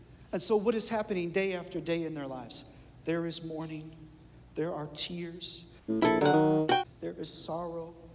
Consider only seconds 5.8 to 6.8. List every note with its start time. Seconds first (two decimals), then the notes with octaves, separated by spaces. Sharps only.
5.88 A2
6.02 A#1 E4 A4
6.21 D3 F#3 F#5
6.33 D#3
6.69 F#4 G5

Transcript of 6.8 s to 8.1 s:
there is sorrow.